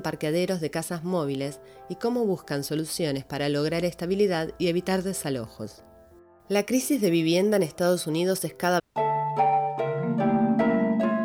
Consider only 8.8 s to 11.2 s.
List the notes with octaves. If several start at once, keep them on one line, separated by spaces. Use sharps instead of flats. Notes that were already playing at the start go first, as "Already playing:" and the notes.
D3 A4 E5 A5
A4 D5 G5 A#5
C#3 F4 A#4 E5
D3
F3 A#3
A3
A#3 E4 G4 D5
A3
A#3
C#4
A#3 E4 A#4 E5 A#5
G3
A3
F4 C#5 E5